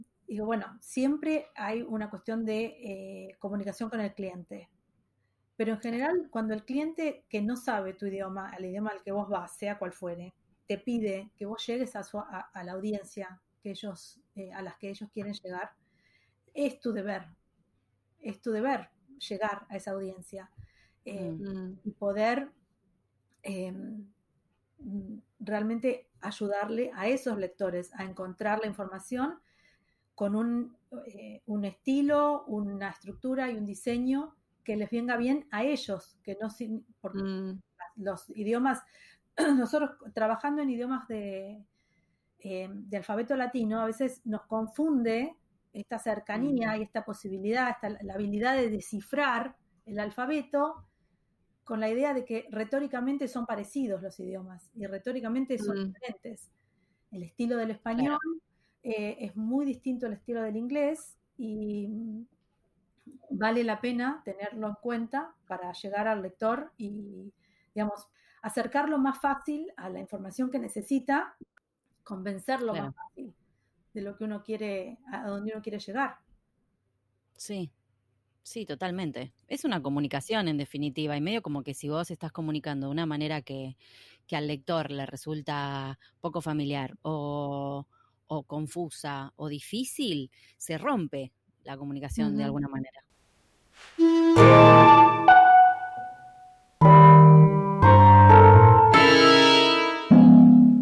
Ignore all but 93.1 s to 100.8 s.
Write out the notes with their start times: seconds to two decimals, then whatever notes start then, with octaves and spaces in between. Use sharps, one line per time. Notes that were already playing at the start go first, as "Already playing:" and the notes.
93.98 E4
94.36 A#2 D#3 G#3 A5 D6
95.28 F#5
96.81 D#3 G3 B5
97.82 G2 C5 A#5 C#6
98.29 A4 A#4
98.55 A2
98.94 C#3 D#4 E4 A4 A#4 F6
100.11 F3 G#3 B3 C#4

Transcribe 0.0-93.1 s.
digo, bueno, siempre hay una cuestión de eh, comunicación con el cliente, Pero en general, cuando el cliente que no sabe tu idioma, el idioma al que vos vas, sea cual fuere, te pide que vos llegues a, a, la audiencia que ellos, eh, a las que ellos quieren llegar, es tu deber, es tu deber llegar a esa audiencia eh, mm. y poder em, realmente ayudarle a esos lectores a encontrar la información con un, eh, un, estilo, una estructura y un diseño que les venga bien a ellos, que no porque mm. los idiomas, nosotros trabajando en idiomas de, eh, de, alfabeto latino, a veces nos confunde esta cercanía mm. y esta posibilidad, esta, la habilidad de descifrar el alfabeto con la idea de que retóricamente son parecidos los idiomas y retóricamente son mm. diferentes. El estilo del español eh, es muy distinto al estilo del inglés y vale la pena tenerlo en cuenta para llegar al lector y, digamos, acercarlo más fácil a la información que necesita, convencerlo más fácil de lo que uno quiere, a donde uno quiere llegar. Sí, Sí, totalmente. Es una comunicación en definitiva y medio como que si vos estás comunicando de una manera que, que al lector le resulta poco familiar o, o, confusa o difícil, se rompe la comunicación de alguna manera.